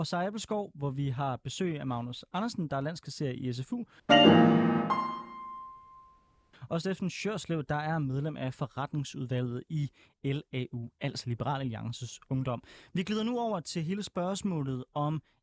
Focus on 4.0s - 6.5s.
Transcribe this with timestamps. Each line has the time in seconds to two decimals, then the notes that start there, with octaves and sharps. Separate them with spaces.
4.09 D#2 D4 F5 A#6 F7 F#7
4.23 G#1 A#2 E3 F3 G#3
4.90 C6